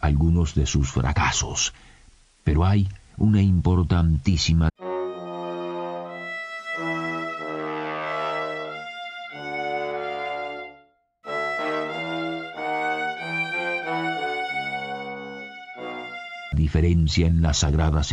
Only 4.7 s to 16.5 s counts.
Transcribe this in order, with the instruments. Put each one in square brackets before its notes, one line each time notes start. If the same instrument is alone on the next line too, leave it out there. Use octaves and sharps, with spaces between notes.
[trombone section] F#2 F#3 [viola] D#5
[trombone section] F2 F3
[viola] E5
[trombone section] E2 E3
D#2 D#3
[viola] E5
F5
[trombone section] D2 D3 [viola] F#5
[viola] F5
[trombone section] D2 D3 [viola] E5
[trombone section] D#2 D#3
[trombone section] E2 E3 [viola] F5
[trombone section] D#2 D#3 [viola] F#5
[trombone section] E2 E3 [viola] G5
[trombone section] F2 F3
[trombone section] E2 E3 [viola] F#5
[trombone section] D2 D3
C#2 C#3
[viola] F#5
[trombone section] B1 B2 [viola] F5